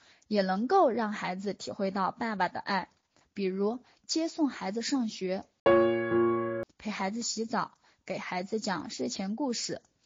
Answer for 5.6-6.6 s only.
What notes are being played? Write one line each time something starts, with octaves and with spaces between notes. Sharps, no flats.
A#2 C#5
A#2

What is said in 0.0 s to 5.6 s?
也能够让孩子体会到爸爸的爱，比如接送孩子上学。